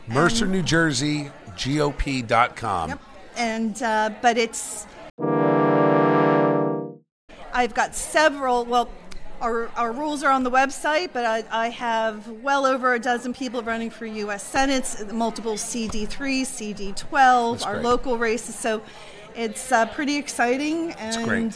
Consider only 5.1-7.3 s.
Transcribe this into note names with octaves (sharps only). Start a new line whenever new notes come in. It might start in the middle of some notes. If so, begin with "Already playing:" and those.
D3 E3 G3 A#3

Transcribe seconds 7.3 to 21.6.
I've got several. Well, our, our rules are on the website, but I, I have well over a dozen people running for U.S. Senates, multiple CD3, CD12, That's our great. local races. So it's uh, pretty exciting. And, It's great.